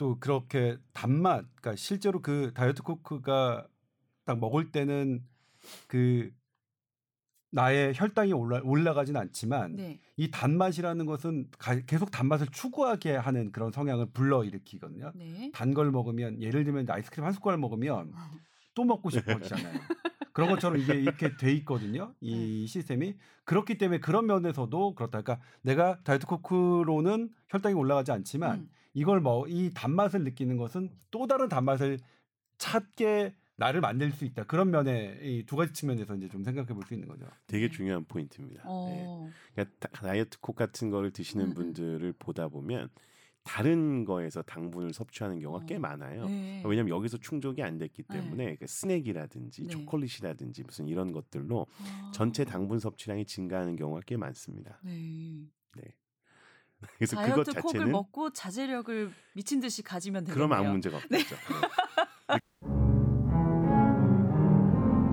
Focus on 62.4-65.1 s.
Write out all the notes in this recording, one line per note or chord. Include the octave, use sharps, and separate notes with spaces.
C#2 G2 A#2
B1 E2 B2 E3
F1 A2 C#3 C#4
G#2 C3 F#3 G3
F#2 A#2 D3 D#3 G3
F1 E2 G2 F3 A#3 C4